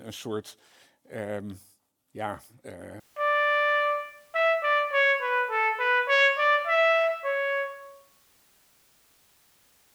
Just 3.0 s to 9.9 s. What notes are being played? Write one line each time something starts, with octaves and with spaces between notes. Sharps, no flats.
D5
E5
D5
C#5
B4
A4
B4
C#5
D5
E5
C#5